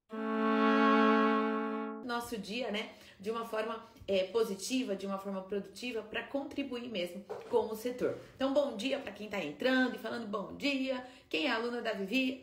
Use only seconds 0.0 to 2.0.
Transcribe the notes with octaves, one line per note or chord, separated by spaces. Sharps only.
A3 C#4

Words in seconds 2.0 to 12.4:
nosso dia, né? De uma forma é, positiva, de uma forma produtiva, para contribuir mesmo com o setor. Então, bom dia para quem está entrando e falando bom dia. Quem é aluna da Vivi?